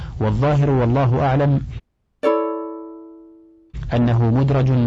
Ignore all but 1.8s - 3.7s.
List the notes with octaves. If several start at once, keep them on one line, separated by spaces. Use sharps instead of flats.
E4 A4 C#5 D5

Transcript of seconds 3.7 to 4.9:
أنه مدرج